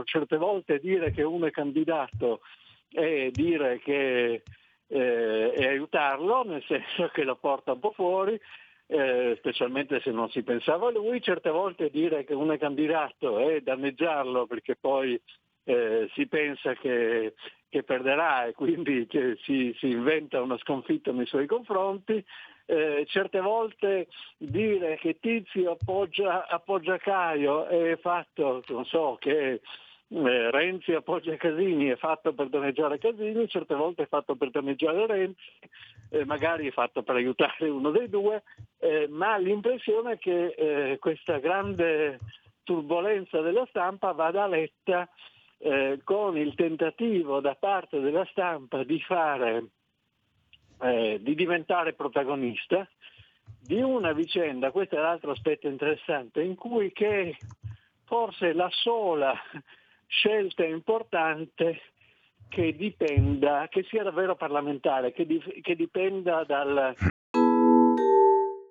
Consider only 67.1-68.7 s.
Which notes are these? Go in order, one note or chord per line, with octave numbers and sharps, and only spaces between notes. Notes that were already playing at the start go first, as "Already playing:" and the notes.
B3 E4 G#4 B4 A5
G4 A#4 A5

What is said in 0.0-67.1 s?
Certe volte dire che uno è candidato è dire che eh, è aiutarlo, nel senso che lo porta un po' fuori, eh, specialmente se non si pensava a lui, certe volte dire che uno è candidato è danneggiarlo perché poi eh, si pensa che, che, perderà e quindi si, si, inventa una sconfitta nei suoi confronti, eh, certe volte dire che Tizio appoggia, appoggia Caio è fatto, non so, che eh, Renzi appoggia Casini è fatto per danneggiare Casini, certe volte è fatto per danneggiare Renzi, eh, magari è fatto per aiutare uno dei due, eh, ma l'impressione è che eh, questa grande turbolenza della stampa vada letta eh, con il tentativo da parte della stampa di fare eh, di diventare protagonista di una vicenda, questo è l'altro aspetto interessante, in cui che forse la sola scelta importante che dipenda, che sia davvero parlamentare, che, di, che dipenda dal,